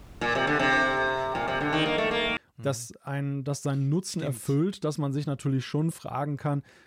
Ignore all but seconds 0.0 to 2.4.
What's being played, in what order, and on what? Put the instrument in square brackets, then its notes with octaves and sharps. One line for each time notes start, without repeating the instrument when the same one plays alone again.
[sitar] A#2
C3
D3
C3
A#2
C3
D3
D#3
A#3
A3
A#3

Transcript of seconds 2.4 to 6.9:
dass, ein, das seinen Nutzen erfüllt, dass man sich natürlich schon fragen kann,